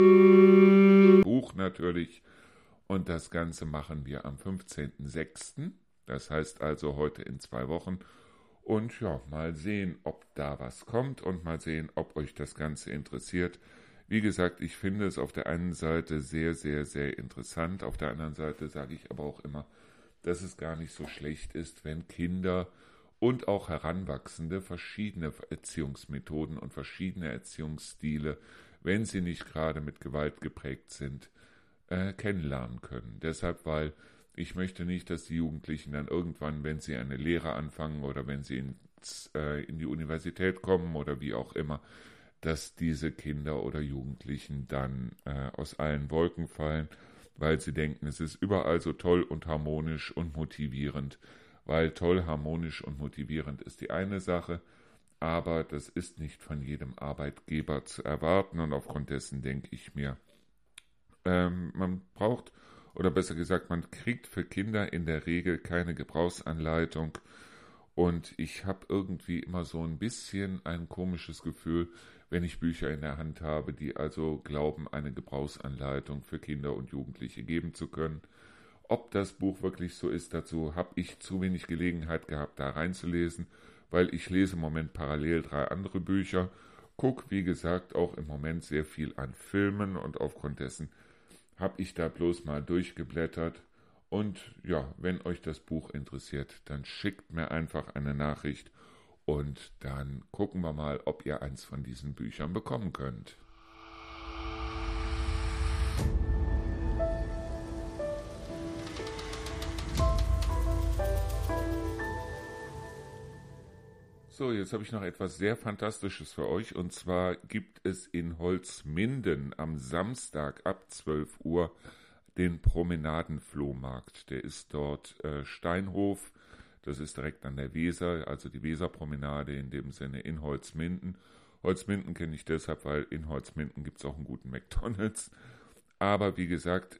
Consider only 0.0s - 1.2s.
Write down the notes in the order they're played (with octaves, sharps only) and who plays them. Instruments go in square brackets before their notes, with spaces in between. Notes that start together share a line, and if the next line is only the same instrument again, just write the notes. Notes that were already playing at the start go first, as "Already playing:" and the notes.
Already playing: [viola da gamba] G3 [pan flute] F#4
[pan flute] F#4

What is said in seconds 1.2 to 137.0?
Buch natürlich. Und das Ganze machen wir am 15.06. Das heißt also heute in zwei Wochen. Und ja, mal sehen, ob da was kommt und mal sehen, ob euch das Ganze interessiert. Wie gesagt, ich finde es auf der einen Seite sehr, sehr, sehr interessant. Auf der anderen Seite sage ich aber auch immer, dass es gar nicht so schlecht ist, wenn Kinder und auch Heranwachsende verschiedene Erziehungsmethoden und verschiedene Erziehungsstile, wenn sie nicht gerade mit Gewalt geprägt sind, äh, kennenlernen können. Deshalb, weil Ich möchte nicht, dass die Jugendlichen dann irgendwann, wenn sie eine Lehre anfangen oder wenn sie ins, äh, in die Universität kommen oder wie auch immer, dass diese Kinder oder Jugendlichen dann äh, aus allen Wolken fallen, weil sie denken, es ist überall so toll und harmonisch und motivierend, weil toll, harmonisch und motivierend ist die eine Sache, aber das ist nicht von jedem Arbeitgeber zu erwarten und aufgrund dessen denke ich mir, ähm, man braucht oder besser gesagt, man kriegt für Kinder in der Regel keine Gebrauchsanleitung und ich habe irgendwie immer so ein bisschen ein komisches Gefühl, wenn ich Bücher in der Hand habe, die also glauben, eine Gebrauchsanleitung für Kinder und Jugendliche geben zu können. Ob das Buch wirklich so ist, dazu habe ich zu wenig Gelegenheit gehabt, da reinzulesen, weil ich lese im Moment parallel drei andere Bücher, guck, wie gesagt, auch im Moment sehr viel an Filmen und aufgrund dessen habe ich da bloß mal durchgeblättert. Und ja, wenn euch das Buch interessiert, dann schickt mir einfach eine Nachricht und dann gucken wir mal, ob ihr eins von diesen Büchern bekommen könnt. So, jetzt habe ich noch etwas sehr Fantastisches für euch. Und zwar gibt es in Holzminden am Samstag ab 12 Uhr den Promenadenflohmarkt. Der ist dort äh, Steinhof. Das ist direkt an der Weser, also die Weserpromenade in dem Sinne in Holzminden. Holzminden kenne ich deshalb, weil in Holzminden gibt es auch einen guten McDonalds. Aber wie gesagt,